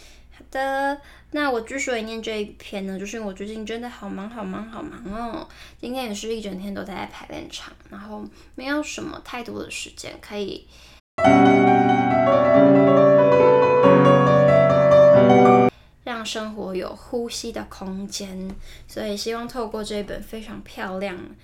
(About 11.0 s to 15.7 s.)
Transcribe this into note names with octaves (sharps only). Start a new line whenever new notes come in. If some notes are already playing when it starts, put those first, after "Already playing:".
E5
B2 G3 C#4 F#5
F#5
G5
F#5
E5
C#5
D5
E5
C#3 G3 C#4 D5
E5
C#5
D5
B4
B4
A4
B4
C#3 F#3 B3 C#5
C#5
D5
E5
D5
D5
B2 G3 B3
F#5
D6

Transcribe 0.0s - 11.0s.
好的，那我之所以念这一篇呢，就是因为我最近真的好忙好忙好忙哦。今天也是一整天都在排练场，然后没有什么太多的时间可以